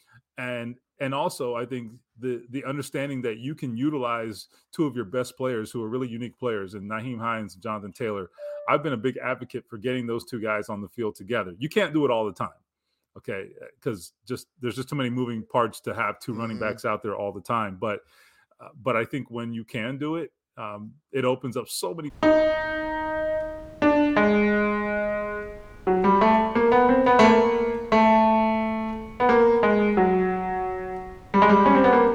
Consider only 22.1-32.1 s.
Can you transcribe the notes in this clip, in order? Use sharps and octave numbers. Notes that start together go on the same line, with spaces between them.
D#4
D4
G#3
F#3
G3
A3
A#3
B3
C4
B3
A3
A#3
A3
B3
A#3
G#3
F#3
G3
G#3
G3
C#4
C4
B3
A#3